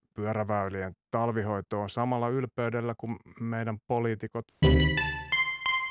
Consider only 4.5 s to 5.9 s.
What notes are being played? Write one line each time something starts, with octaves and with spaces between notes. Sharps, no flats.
D2 C3 D#3 B5
B5
A5
C6
C6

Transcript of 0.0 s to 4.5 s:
pyöräväylien talvihoitoon samalla ylpeydellä kuin meidän poliitikot